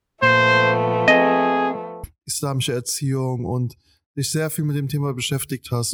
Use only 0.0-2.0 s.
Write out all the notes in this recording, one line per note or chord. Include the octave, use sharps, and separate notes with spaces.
A#2 F3 A3 B3 C5
C4 G#4 D#5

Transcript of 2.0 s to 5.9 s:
islamische Erziehung und dich sehr viel mit dem Thema beschäftigt hast.